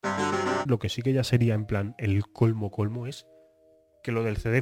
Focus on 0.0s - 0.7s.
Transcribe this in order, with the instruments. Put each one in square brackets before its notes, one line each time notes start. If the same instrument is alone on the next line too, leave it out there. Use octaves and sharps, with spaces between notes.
[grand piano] G2 [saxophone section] C3
[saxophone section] D3 [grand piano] F#3
[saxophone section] C3 [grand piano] F#3
[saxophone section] C3 [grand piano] D4